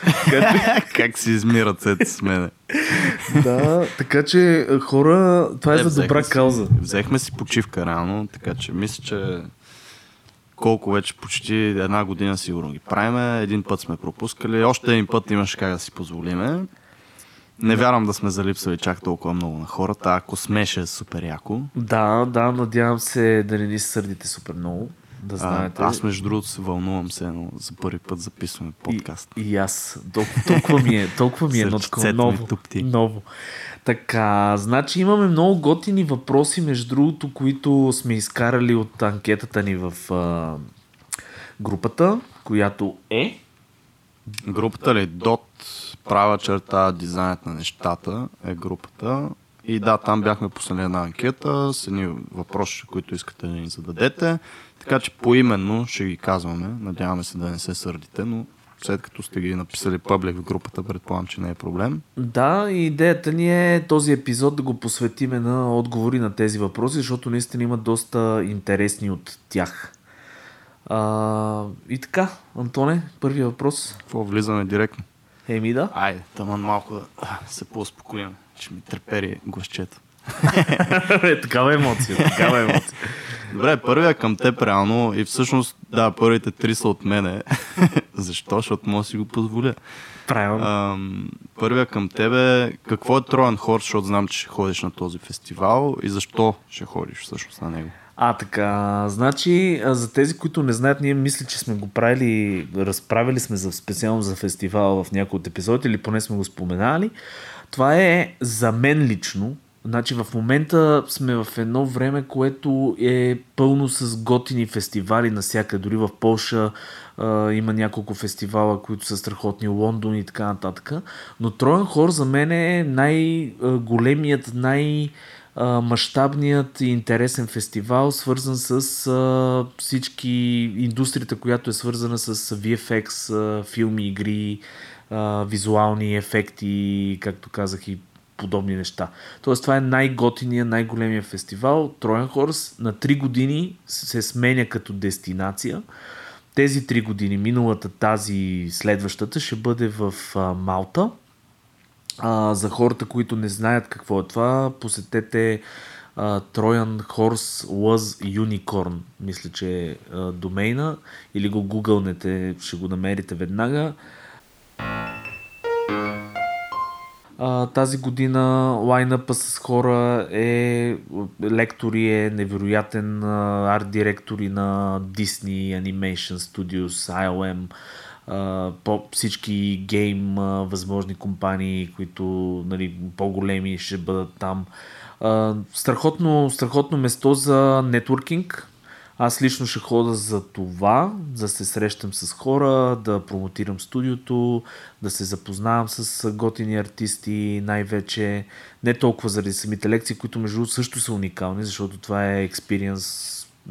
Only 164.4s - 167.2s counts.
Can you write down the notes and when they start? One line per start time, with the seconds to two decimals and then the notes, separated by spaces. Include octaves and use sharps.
164.79 A1
165.07 E7
165.25 E7
165.64 A#4
165.88 G#2
166.06 C#7
166.36 F5
166.72 C6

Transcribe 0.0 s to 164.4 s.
Така че- как си изми ръцете с мене. да, така че хора, това е, за добра си- кауза. Взехме си почивка реално, така че мисля, че колко вече почти една година сигурно ги правиме. Един път сме пропускали, още един път имаше как да си позволиме. Не вярвам да сме залипсали чак толкова много на хората. Ако смеше супер яко. Да, да, надявам се да не ни сърдите супер много. Да А, знаете. аз между другото се вълнувам се, но за първи път записваме подкаст. И, и аз. Толкова, толкова ми е, толкова ми е едно такова ново. ново. Така, значи имаме много готини въпроси, между другото, които сме изкарали от анкетата ни в а, групата, която е... Групата ли DOT права черта дизайнът на нещата е групата. И да, там бяхме пуснали една анкета с едни въпроси, които искате да ни зададете. Така че поименно ще ги казваме. Надяваме се да не се сърдите, но след като сте ги написали пъблик в групата, предполагам, че не е проблем. Да, и идеята ни е този епизод да го посветиме на отговори на тези въпроси, защото наистина има доста интересни от тях. А, и така, Антоне, първият въпрос. Какво влизаме директно? Еми да. Айде, тъмън малко да се по-успокоим. Ще ми трепери гласчето. Е, такава емоция, такава емоция. Добре, първия към теб реално и всъщност, да, първите три са от мене. Защо? Защото мога да си го позволя. Правилно. Първия към тебе, какво е Троян Хорс, защото знам, че ще ходиш на този фестивал и защо ще ходиш всъщност на него? А, така, значи, за тези, които не знаят, ние мисля, че сме го правили, разправили сме за, специално за фестивала в някои от епизоди, или поне сме го споменали. Това е за мен лично, Значи в момента сме в едно време, което е пълно с готини фестивали навсякъде. Дори в Польша а, има няколко фестивала, които са страхотни, Лондон и така нататък. Но Троен Хор за мен е най-големият, най- мащабният и интересен фестивал, свързан с а, всички индустрията, която е свързана с VFX, а, филми, игри, визуални ефекти, както казах и подобни неща. Тоест това е най-готиния, най-големия фестивал. Троен Хорс на 3 години се сменя като дестинация. Тези 3 години, миналата, тази, следващата, ще бъде в а, Малта. А, за хората, които не знаят какво е това, посетете Троян Хорс Was Unicorn, мисля, че е домейна, или го гугълнете, ще го намерите веднага.